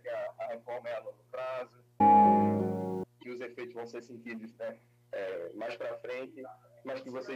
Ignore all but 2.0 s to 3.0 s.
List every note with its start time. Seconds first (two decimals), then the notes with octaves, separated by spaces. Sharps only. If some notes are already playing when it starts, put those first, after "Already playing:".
Already playing: G#2 D#3 C#4
2.25 F#3
2.60 F#3